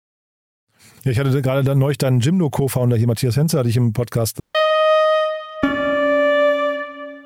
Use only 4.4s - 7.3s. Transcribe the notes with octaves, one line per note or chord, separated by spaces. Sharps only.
D#5
C#4 D5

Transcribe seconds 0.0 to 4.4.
Ja, ich hatte gerade dann neulich deinen Jimdo-Co-Founder hier, Matthias Henze, hatte ich im Podcast,